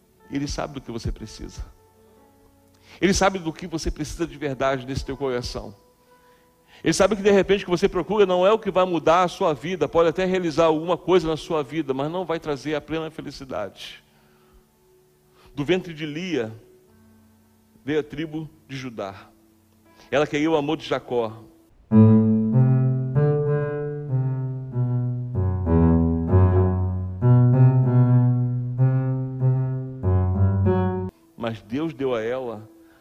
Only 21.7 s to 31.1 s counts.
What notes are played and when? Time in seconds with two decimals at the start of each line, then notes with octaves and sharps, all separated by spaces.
21.91 A2
22.53 C3
23.15 D3
23.47 D3
24.09 C3
24.72 B2
25.35 F#2
25.66 E2
26.28 F#2
27.22 B2
27.53 C3
27.84 B2
28.78 C3
29.41 C3
30.03 F#2
30.34 G2
30.66 F#3